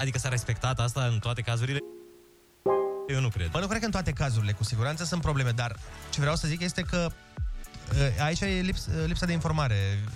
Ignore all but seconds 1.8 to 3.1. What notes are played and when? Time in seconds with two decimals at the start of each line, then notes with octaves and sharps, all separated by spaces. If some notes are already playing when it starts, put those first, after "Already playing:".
Already playing: F4 G#4
2.66 G4 C5 D#5 G#5 C6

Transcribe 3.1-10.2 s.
Eu nu cred. Bă, nu cred că în toate cazurile, cu siguranță sunt probleme, dar ce vreau să zic este că uh, aici e lips, uh, lipsa de informare,